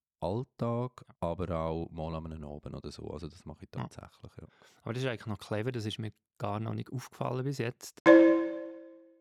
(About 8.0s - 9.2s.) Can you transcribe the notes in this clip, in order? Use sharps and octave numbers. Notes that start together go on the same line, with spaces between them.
E4 C5 D5